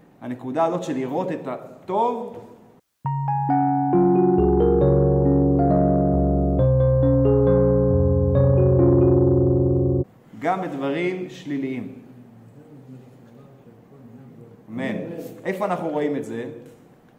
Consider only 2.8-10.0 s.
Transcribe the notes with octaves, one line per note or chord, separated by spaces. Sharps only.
C#3 A#5
G#5
C#4 F#5
F#3 F4
F#4
C#2 G#4
A#4
C#3 C#5
C#4
F5
F#3 D#5
C#2
C3 C5
C5
C#4 C5
G#4
F#3 C5
F2
C3 C#5
F#4
C#4 F4
F#4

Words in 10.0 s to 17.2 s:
גם בדברים שליליים. אמן. איפה אנחנו רואים את זה?